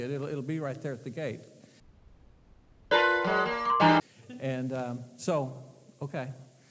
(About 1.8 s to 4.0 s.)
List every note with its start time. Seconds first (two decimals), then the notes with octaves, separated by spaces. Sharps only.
2.91 F4 A#4 B4 D5 A5
3.25 F#3 G#3
3.45 A#3
3.65 C6 D6
3.80 G2 E3 G3 D#5 G#5 A#5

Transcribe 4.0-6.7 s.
And um, so, okay.